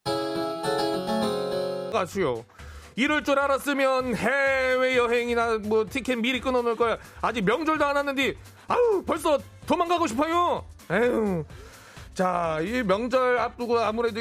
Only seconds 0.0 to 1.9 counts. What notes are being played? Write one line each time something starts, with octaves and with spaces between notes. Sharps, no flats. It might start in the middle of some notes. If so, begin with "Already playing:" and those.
C#3 E4 G#4
E3
C#3 F#4 A4
E4 G#4
F#3
A3 C#4
C#3 C4 D#4
F#3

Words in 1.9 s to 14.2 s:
같수요. 이럴 줄 알았으면 해외 여행이나 뭐 티켓 미리 끊어놓을 거야. 아직 명절도 안 왔는데 아우 벌써 도망가고 싶어요. 에휴. 자, 이 명절 앞두고 아무래도